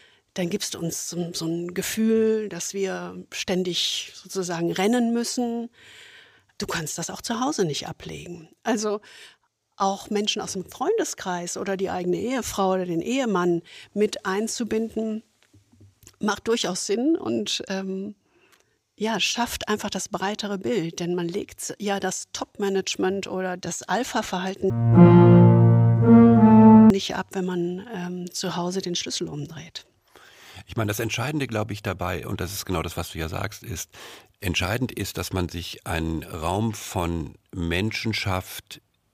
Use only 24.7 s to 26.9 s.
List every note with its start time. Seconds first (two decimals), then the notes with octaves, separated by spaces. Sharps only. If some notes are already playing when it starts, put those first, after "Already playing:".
Already playing: A#2
24.95 F3
26.04 A#2 A#3
26.40 A3